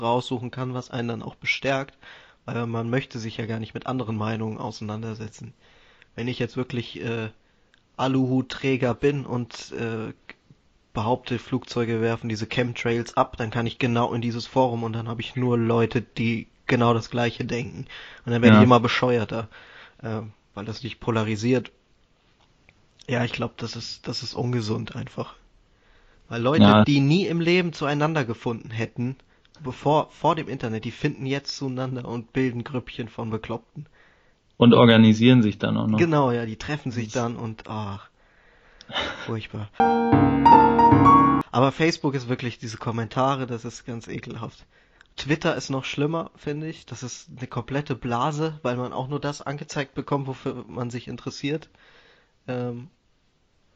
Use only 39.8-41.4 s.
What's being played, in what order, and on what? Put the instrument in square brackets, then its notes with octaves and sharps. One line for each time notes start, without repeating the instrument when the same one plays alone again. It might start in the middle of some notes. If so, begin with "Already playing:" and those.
Already playing: [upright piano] A#3 G5
C#2
A#5
A#3 A5
A#5
C#2
C#6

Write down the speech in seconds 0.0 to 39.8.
raussuchen kann, was einen dann auch bestärkt, weil man möchte sich ja gar nicht mit anderen Meinungen auseinandersetzen. Wenn ich jetzt wirklich äh, Aluhutträger bin und äh, behaupte, Flugzeuge werfen diese Chemtrails ab, dann kann ich genau in dieses Forum und dann habe ich nur Leute, die genau das gleiche denken. Und dann werde ja. ich immer bescheuerter, äh, weil das nicht polarisiert. Ja, ich glaube, das ist, das ist ungesund einfach. Weil Leute, ja. die nie im Leben zueinander gefunden hätten, bevor, vor dem Internet, die finden jetzt zueinander und bilden Grüppchen von Bekloppten. Und organisieren sich dann auch noch. Genau, ja, die treffen sich dann und ach, furchtbar.